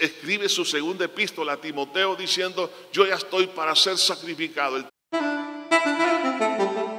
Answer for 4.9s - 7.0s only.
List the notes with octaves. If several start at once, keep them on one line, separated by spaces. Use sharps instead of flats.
E4
D4
E4
D4
E4
F4
E4
C4
A3
G3
A3